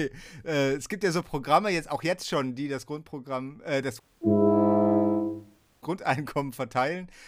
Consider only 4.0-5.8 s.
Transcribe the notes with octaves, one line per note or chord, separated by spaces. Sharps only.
G#2 E4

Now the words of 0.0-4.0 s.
Äh, es gibt ja so Programme jetzt auch jetzt schon, die das Grundprogramm, äh, das